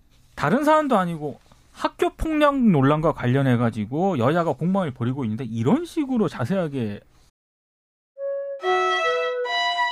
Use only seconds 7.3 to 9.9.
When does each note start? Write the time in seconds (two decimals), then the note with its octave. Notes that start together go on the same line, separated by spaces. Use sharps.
8.17 C#5
8.62 F#4 E5
9.03 B4
9.47 F5 B5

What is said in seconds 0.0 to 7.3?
다른 사안도 아니고 학교 폭력 논란과 관련해 가지고 여야가 공방을 벌이고 있는데 이런 식으로 자세하게